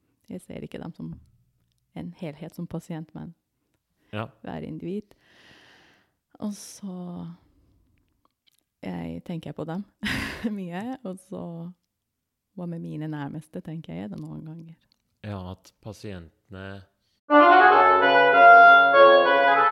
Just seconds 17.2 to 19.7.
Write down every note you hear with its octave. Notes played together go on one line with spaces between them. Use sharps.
D4
F4
F#4
G#4
F#2 A4
C#3 B4
F#2 F5
C#3
F2 C#5
C#3 B4
G#4
A4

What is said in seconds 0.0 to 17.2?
jeg ser ikke dem som en helhet som pasient, men ja. hver individ. Og så jeg tenker jeg på dem mye, og så hva med mine nærmeste, tenker jeg det noen ganger. ja, at pasientene,